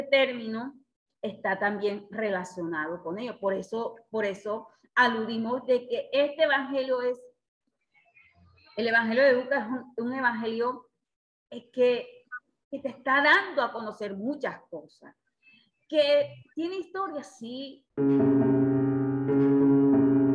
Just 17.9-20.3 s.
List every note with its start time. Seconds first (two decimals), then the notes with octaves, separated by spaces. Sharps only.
17.97 C#3
18.19 C3
18.41 C3
19.28 C#3
19.60 C#3
19.93 C3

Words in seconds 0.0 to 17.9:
término está también relacionado con ello. Por eso, por eso aludimos de que este evangelio es, el evangelio de Lucas es un, evangelio que, que te está dando a conocer muchas cosas. Que tiene historia, sí,